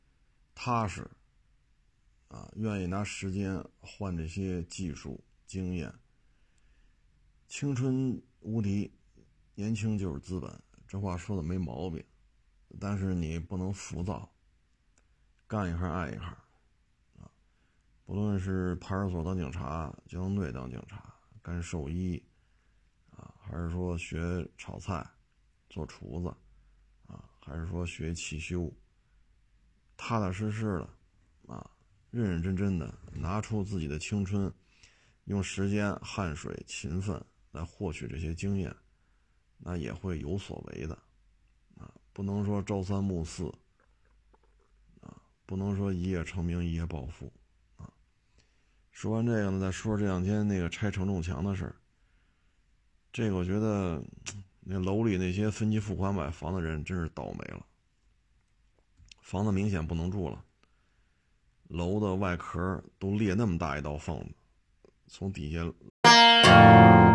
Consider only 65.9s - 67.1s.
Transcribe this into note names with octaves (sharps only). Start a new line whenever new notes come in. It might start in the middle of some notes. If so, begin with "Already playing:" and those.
A#3
F2 A2 D3 F#4 F5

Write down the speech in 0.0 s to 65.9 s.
踏实啊，愿意拿时间换这些技术经验，青春无敌，年轻就是资本，这话说的没毛病，但是你不能浮躁，干一行爱一行。不论是派出所当警察、交通队当警察、干兽医，啊，还是说学炒菜、做厨子，啊，还是说学汽修，踏踏实实的，啊，认认真真的拿出自己的青春，用时间、汗水、勤奋来获取这些经验，那也会有所为的，啊，不能说朝三暮四，啊，不能说一夜成名、一夜暴富。啊说完这个呢，再说这两天那个拆承重墙的事儿。这个我觉得那楼里那些分期付款买房的人真是倒霉了，房子明显不能住了，楼的外壳都裂那么大一道缝子，从底下